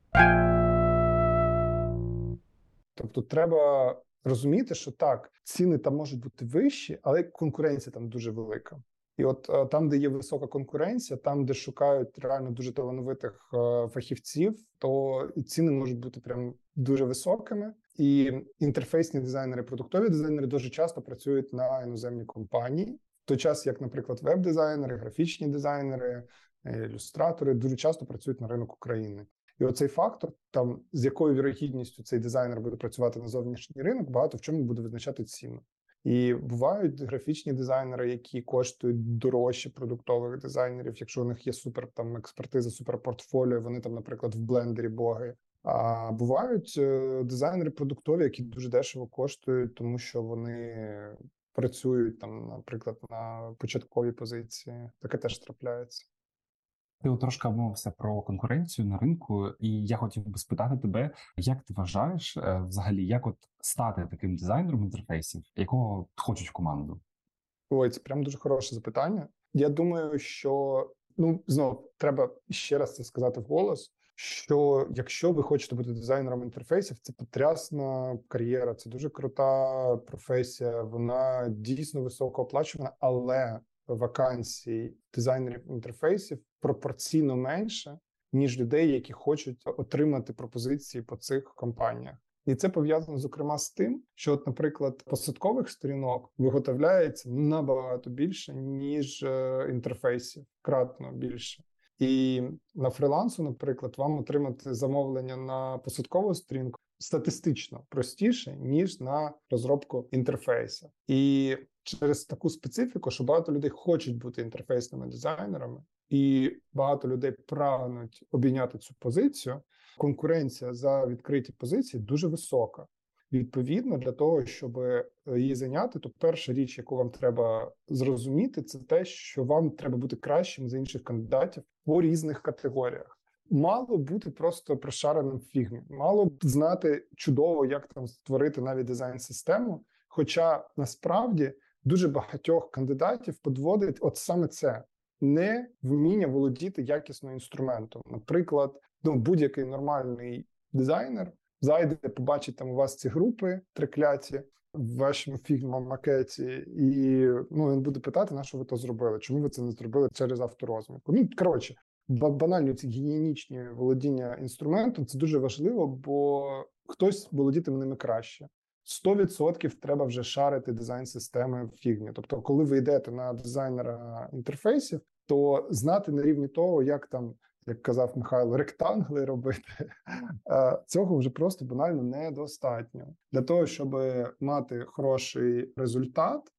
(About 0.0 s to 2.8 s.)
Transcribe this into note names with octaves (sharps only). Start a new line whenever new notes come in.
A#1 F3 E5 F5 G5 G#5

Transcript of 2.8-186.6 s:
Тобто, треба розуміти, що так, ціни там можуть бути вищі, але конкуренція там дуже велика. І от е, там, де є висока конкуренція, там де шукають реально дуже талановитих е, фахівців, то ціни можуть бути прям дуже високими. І інтерфейсні дизайнери, продуктові дизайнери дуже часто працюють на іноземні компанії. В той час, як, наприклад, веб-дизайнери, графічні дизайнери, е, ілюстратори дуже часто працюють на ринок України. І оцей фактор, там з якою вірогідністю цей дизайнер буде працювати на зовнішній ринок, багато в чому буде визначати ціну. І бувають графічні дизайнери, які коштують дорожче продуктових дизайнерів. Якщо у них є супер там експертиза, суперпортфоліо, вони там, наприклад, в блендері боги. А бувають е, дизайнери продуктові, які дуже дешево коштують, тому що вони працюють там, наприклад, на початковій позиції. Таке теж трапляється. Ти трошки обмовився про конкуренцію на ринку, і я хотів би спитати тебе, як ти вважаєш е, взагалі, як от стати таким дизайнером інтерфейсів, якого хочуть в команду? Ой, це прям дуже хороше запитання. Я думаю, що ну знов треба ще раз це сказати вголос. Що якщо ви хочете бути дизайнером інтерфейсів, це потрясна кар'єра, це дуже крута професія. Вона дійсно високо оплачувана, але вакансій дизайнерів інтерфейсів пропорційно менше, ніж людей, які хочуть отримати пропозиції по цих компаніях. І це пов'язано зокрема з тим, що, от, наприклад, посадкових сторінок виготовляється набагато більше, ніж е, інтерфейсів, кратно більше. І на фрилансу, наприклад, вам отримати замовлення на посадкову сторінку статистично простіше ніж на розробку інтерфейсу. І через таку специфіку, що багато людей хочуть бути інтерфейсними дизайнерами, і багато людей прагнуть обійняти цю позицію. Конкуренція за відкриті позиції дуже висока. Відповідно, для того, щоб її зайняти, то перша річ, яку вам треба зрозуміти, це те, що вам треба бути кращим за інших кандидатів по різних категоріях. Мало бути просто прошареним фігмі, мало б знати чудово, як там створити навіть дизайн-систему. Хоча насправді дуже багатьох кандидатів подводить от саме це не вміння володіти якісно інструментом. Наприклад, ну будь-який нормальний дизайнер зайде, побачить там у вас ці групи трикляті в вашому фігма макеті, і ну він буде питати, на що ви то зробили? Чому ви це не зробили через авторозмітку? Ну коротше, банально ці гігієнічні володіння інструментом це дуже важливо, бо хтось володітиме ними краще. 100% треба вже шарити дизайн системи в фігмі. Тобто, коли ви йдете на дизайнера інтерфейсів, то знати на рівні того, як там, як казав Михайло, ректангли робити, е, цього вже просто банально недостатньо для того, щоб мати хороший результат.